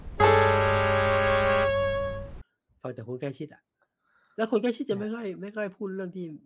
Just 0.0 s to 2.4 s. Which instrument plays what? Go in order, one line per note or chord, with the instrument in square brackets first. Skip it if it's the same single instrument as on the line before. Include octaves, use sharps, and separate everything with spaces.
[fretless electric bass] G2 [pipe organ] G3 G#3 [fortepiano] G#4 A4 [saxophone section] C#5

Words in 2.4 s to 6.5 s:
ฟังจากคนใกล้ชิดอะแล้วคนใกล้ชิดจะไม่ค่อยไม่ค่อยพูดเรื่องที่